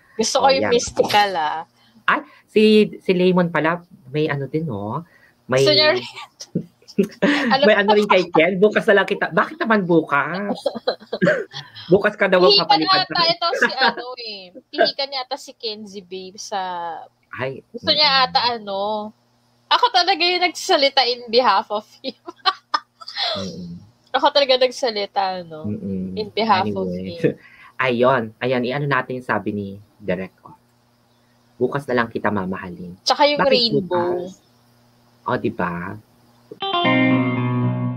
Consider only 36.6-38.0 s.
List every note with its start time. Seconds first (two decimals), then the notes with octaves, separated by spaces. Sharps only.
36.62 G4
36.73 F4
36.84 B1 C4 D#4
37.11 B2
37.37 B2
37.63 B1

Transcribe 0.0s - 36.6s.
Gusto ko Oh, yung yeah. mystical ah. Si si Lemon pala, may ano din, no? May, Alam may ano rin kay Ken. Bukas na lang kita. Bakit naman bukas? bukas ka daw ang Pihikan papalipad. ata ito si ano eh. Pihikan yata si Kenzie Babe sa... Ay, Gusto niya ata ano. Ako talaga yung nagsalita in behalf of him. Ako talaga nagsalita, no? Mm-mm. In behalf of Anyway. him. Ayon, ayan, i-ano natin yung sabi ni Derek. Oh. Bukas na lang kita mamahalin. Tsaka yung Bakit rainbow. bukas? O, di ba?